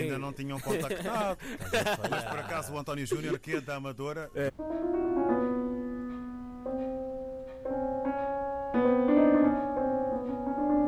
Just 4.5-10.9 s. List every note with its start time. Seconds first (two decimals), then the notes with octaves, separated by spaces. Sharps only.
4.59 D#4
4.70 E4
4.82 F4
4.93 F#4
5.05 F4
5.16 C#4
5.29 B3
6.66 C4
7.65 C4
7.71 C#4
8.05 C#4
8.74 B3
8.85 C4
9.08 D4
9.17 D#4
9.35 D4
9.43 C#4
9.77 C4
10.11 B3
10.29 C#4
10.46 C#4
10.58 D4
10.69 D4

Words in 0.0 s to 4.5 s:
ainda não tinham contactado. Mas por acaso o António Júnior, que é da Amadora, É.